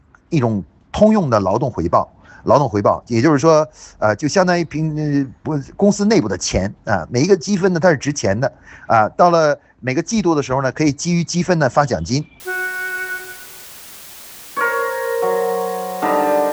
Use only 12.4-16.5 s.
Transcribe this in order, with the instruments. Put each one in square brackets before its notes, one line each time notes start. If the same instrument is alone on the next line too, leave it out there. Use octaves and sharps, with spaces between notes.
[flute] F#4
[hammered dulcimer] A#4 C5 C#5
F#3
D3 G3 D#4